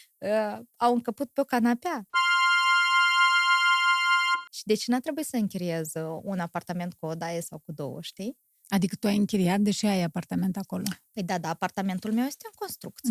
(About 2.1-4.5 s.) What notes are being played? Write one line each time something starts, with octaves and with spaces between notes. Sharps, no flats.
C6 F6